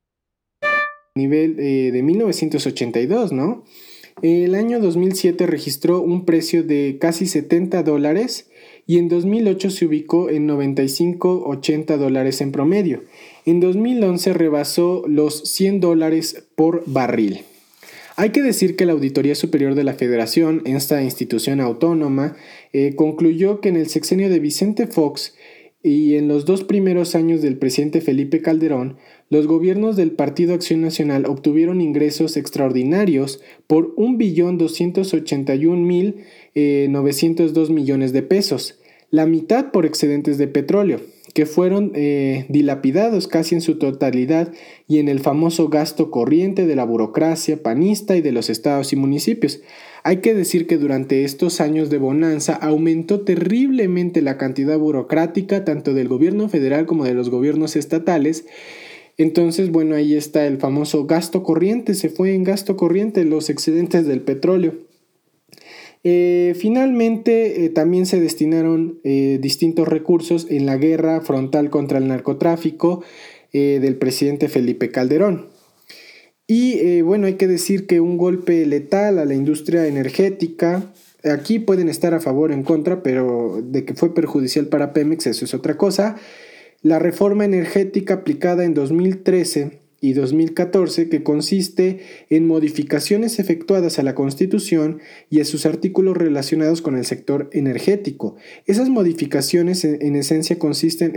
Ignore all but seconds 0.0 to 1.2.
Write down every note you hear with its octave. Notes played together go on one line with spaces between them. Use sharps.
D5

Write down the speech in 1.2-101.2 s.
nivel eh, de 1982, ¿no? El año 2007 registró un precio de casi 70 dólares y en 2008 se ubicó en 95.80 dólares en promedio. En 2011 rebasó los 100 dólares por barril. Hay que decir que la Auditoría Superior de la Federación, esta institución autónoma, eh, concluyó que en el sexenio de Vicente Fox y en los dos primeros años del presidente Felipe Calderón, los gobiernos del Partido Acción Nacional obtuvieron ingresos extraordinarios por 1.281.902 eh, millones de pesos, la mitad por excedentes de petróleo que fueron eh, dilapidados casi en su totalidad y en el famoso gasto corriente de la burocracia panista y de los estados y municipios. Hay que decir que durante estos años de bonanza aumentó terriblemente la cantidad burocrática tanto del gobierno federal como de los gobiernos estatales. Entonces, bueno, ahí está el famoso gasto corriente, se fue en gasto corriente los excedentes del petróleo. Eh, finalmente, eh, también se destinaron eh, distintos recursos en la guerra frontal contra el narcotráfico del presidente Felipe Calderón. Y bueno, hay que decir que un golpe letal a la industria energética, aquí pueden estar a favor o en contra, pero de que fue perjudicial para Pemex, eso es otra cosa. La reforma energética aplicada en 2013 y 2014 que consiste en modificaciones efectuadas a la Constitución y a sus artículos relacionados con el sector energético. Esas modificaciones en, esencia consisten